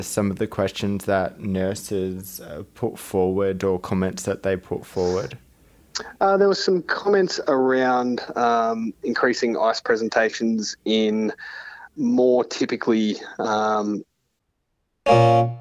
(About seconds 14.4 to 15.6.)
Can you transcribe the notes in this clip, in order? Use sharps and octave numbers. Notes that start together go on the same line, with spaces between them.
A#2 A#3 C#4